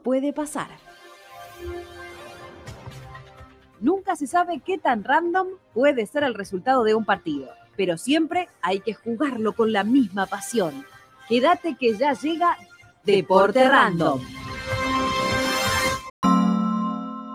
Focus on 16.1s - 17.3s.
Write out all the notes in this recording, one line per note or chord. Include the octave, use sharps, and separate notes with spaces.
F#3 A3 C4 C6 E6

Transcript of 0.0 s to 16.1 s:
puede pasar. Nunca se sabe qué tan random puede ser el resultado de un partido, pero siempre hay que jugarlo con la misma pasión. Quédate que ya llega Deporte Random.